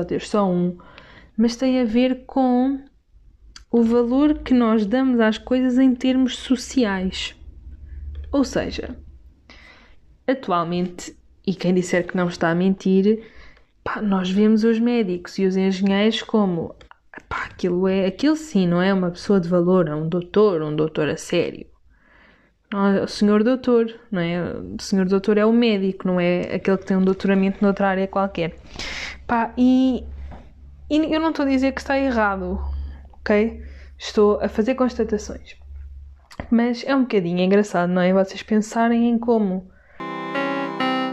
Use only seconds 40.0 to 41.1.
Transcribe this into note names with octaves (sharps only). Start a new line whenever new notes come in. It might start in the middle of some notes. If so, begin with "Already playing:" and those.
Already playing: E3 G3 C4
C#4
C4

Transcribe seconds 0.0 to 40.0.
ou ter só um, mas tem a ver com o valor que nós damos às coisas em termos sociais. Ou seja, atualmente, e quem disser que não está a mentir, pá, nós vemos os médicos e os engenheiros como aquilo é aquilo sim, não é uma pessoa de valor, é um doutor, um doutor a sério. Não, o senhor doutor, não é? O senhor doutor é o médico, não é aquele que tem um doutoramento noutra área qualquer. Pá, e, e eu não estou a dizer que está errado, ok? Estou a fazer constatações. Mas é um bocadinho engraçado, não é? Vocês pensarem em como